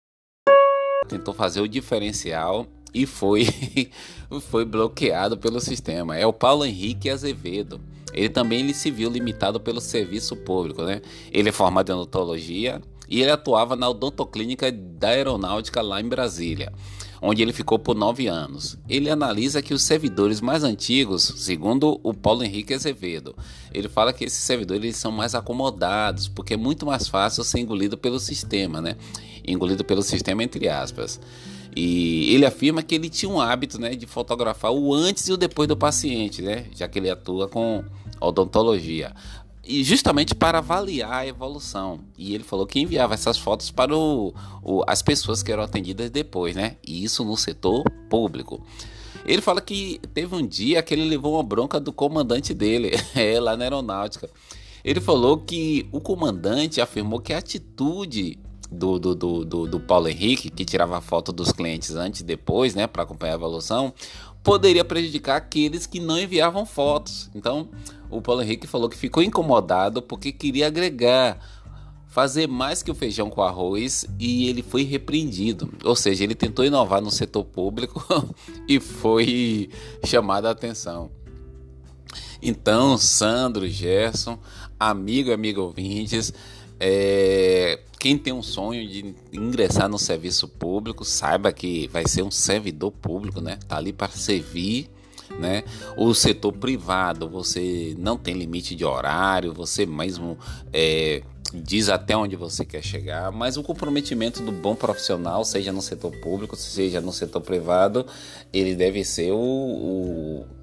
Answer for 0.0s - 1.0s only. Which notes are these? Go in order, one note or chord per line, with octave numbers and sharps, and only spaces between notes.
C#5